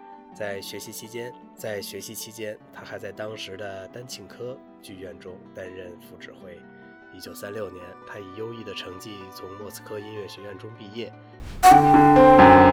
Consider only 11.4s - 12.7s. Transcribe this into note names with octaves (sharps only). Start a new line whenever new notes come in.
F#5
D3 G5
D3
C4
F#2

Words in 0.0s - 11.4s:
在学习期间，在学习期间，他还在当时的丹庆科剧院中担任副指挥。一九三六年，他以优异的成绩从莫斯科音乐学院中毕业。